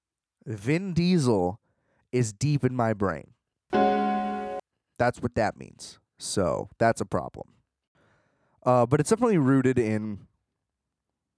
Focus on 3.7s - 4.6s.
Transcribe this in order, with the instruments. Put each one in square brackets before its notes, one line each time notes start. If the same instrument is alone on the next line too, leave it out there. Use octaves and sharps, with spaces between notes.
[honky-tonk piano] G#3 C#4 F#4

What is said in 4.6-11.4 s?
That's what that means. So that's a problem. Uh, but it's definitely rooted in